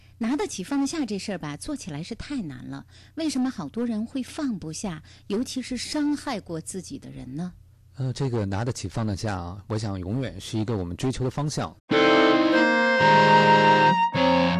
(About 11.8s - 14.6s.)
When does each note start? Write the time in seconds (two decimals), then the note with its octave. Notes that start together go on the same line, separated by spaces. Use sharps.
11.92 C4 D#4 E4 A4 D5
12.52 A#3 C5
13.01 D#3 G3 G#3 A#5
14.15 F2 C4 C#5 A#5